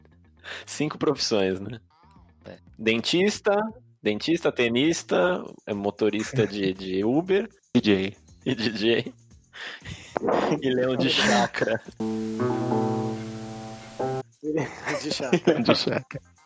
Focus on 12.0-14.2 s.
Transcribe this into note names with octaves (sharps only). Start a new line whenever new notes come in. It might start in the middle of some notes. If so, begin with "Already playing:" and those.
Already playing: A2 A3
B2
A2
B2
A2 A3
C3 C4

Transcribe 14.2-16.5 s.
de. De chácara.